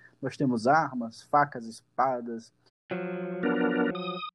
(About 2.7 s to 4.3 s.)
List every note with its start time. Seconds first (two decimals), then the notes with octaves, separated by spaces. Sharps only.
2.91 F3 F#3
3.43 B3 D4 A#4
3.95 D#6